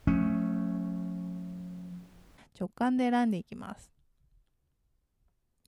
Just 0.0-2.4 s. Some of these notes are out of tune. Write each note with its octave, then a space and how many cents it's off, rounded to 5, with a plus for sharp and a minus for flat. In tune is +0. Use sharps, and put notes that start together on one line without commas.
F3 +45 A3 +0 C#4 +0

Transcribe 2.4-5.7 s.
直感で選んでいきます。